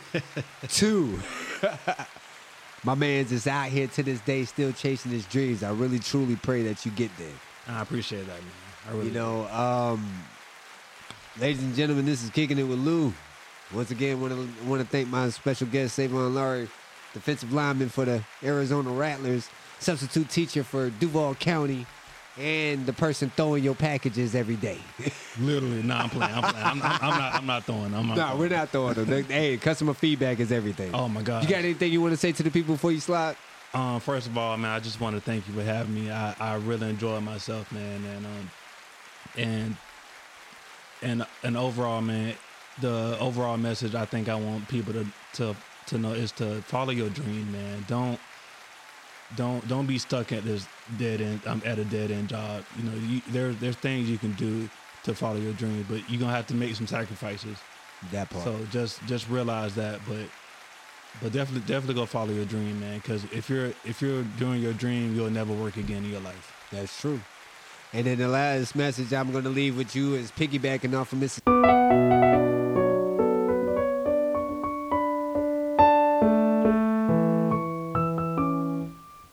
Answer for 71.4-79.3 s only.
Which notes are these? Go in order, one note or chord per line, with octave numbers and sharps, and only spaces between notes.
B3 D6
E5
F#5
B2 E5
F#5
E5
D4 D5
F#3 C#5
B3 A4
B4
B3
D5
C#5
D4 D5
C#6
D4
C#6
D4 B5
D4
D4 A5
A3
A3
E3
E3 C#6
E3 E6
E6
C#4 D6